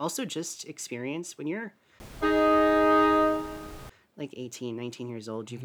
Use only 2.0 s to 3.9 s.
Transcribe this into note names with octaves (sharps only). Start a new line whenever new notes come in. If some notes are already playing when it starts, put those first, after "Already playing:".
D#4 G#4 D#5